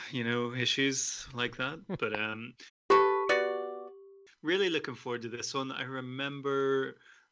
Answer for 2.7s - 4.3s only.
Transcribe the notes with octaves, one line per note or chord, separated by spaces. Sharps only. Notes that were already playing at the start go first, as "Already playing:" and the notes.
G4 A4 B4 C#6
B3 F#4 D5